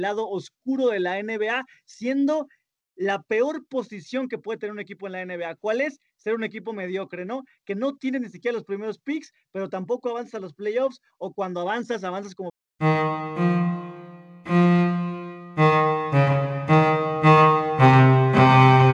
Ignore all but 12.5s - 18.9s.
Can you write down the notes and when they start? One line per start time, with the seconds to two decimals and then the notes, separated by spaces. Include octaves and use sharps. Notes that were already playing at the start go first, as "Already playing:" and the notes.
12.81 D#3
13.36 F3
14.47 F3
15.57 D#3
16.13 C#3
16.68 D#3
17.23 D#3
17.79 C3
18.34 C3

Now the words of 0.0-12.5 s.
lado oscuro de la NBA, siendo la peor posición que puede tener un equipo en la NBA. ¿Cuál es? Ser un equipo mediocre, ¿no? Que no tiene ni siquiera los primeros picks, pero tampoco avanza a los playoffs, o cuando avanzas, avanzas, como